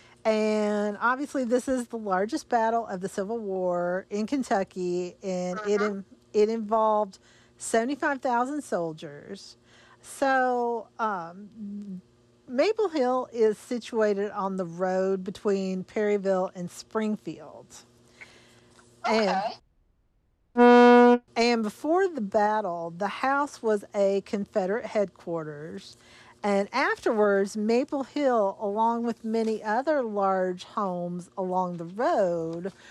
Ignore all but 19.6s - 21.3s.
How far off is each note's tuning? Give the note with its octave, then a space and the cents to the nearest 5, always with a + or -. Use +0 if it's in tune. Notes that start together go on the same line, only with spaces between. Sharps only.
B3 -30